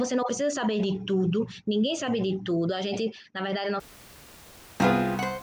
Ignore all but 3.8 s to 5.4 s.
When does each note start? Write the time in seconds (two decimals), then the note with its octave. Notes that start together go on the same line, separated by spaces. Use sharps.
4.80 C2 B3 C4 F4 G#4
5.19 C5 F#5